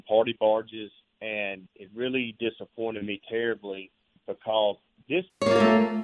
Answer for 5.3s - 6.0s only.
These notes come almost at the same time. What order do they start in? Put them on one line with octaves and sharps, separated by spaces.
C#5 A#3 F4 A#4 A3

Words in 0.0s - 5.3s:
party barges and it really disappointed me terribly because this